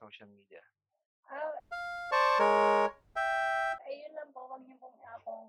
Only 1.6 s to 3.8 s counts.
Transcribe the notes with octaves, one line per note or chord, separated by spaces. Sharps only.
F5
C5 D5 A5 C#6
G#3 A#4 C#5
E5 G5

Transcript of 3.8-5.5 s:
ayun lang po, wag niyo pong akong